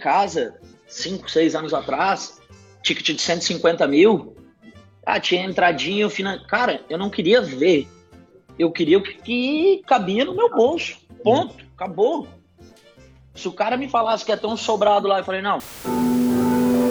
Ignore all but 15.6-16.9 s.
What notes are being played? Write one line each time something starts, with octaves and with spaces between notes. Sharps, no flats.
E2 B2 G3 B3 A4
E2 B2 G3 B3 G4
A4
B4
B4
C3 D5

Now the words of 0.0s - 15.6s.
casa, 5, 6 anos atrás, ticket de 150 mil, ah, tinha entradinha, eu finan... cara, eu não queria ver. Eu queria o que cabia no meu bolso. Ponto. Acabou. Se o cara me falasse que é tão sobrado lá, eu falei, não,